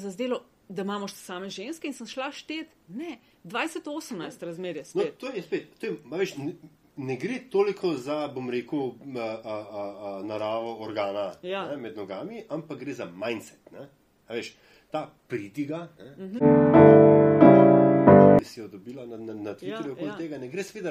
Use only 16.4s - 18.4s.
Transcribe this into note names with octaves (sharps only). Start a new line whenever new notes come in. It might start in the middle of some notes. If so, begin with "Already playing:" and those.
Already playing: E2 D3 A3 D4
G2 D3 A3 E4
C#3 G3 C#4 E4
G2 D3 G3 B3 D4